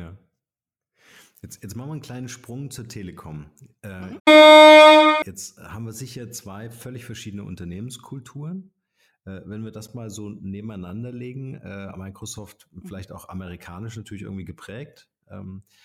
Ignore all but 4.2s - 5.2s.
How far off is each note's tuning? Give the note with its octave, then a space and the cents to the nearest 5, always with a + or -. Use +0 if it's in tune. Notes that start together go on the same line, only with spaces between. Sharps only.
D#4 -25